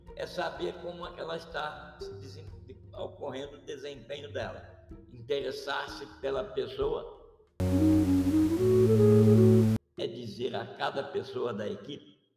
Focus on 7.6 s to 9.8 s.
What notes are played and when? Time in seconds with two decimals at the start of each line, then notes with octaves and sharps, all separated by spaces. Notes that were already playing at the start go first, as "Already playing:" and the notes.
Already playing: F#2
7.71 C#4
7.80 D#4
8.06 C#4
8.25 C#4
8.32 D#4
8.49 E4
8.58 A2 F#4
8.88 A4
8.97 G#4
9.25 G#4
9.37 F#4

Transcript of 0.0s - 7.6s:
é saber como é ela está ocorrendo o desempenho dela. Interessar-se pela pessoa